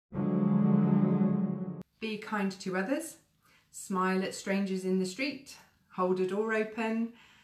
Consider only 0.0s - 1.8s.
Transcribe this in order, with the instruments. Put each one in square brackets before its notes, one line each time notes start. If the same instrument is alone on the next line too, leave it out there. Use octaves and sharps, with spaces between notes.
[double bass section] D3 F3 F#3 G#3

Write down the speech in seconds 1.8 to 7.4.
be kind to others. Smile at strangers in the street, hold a door open,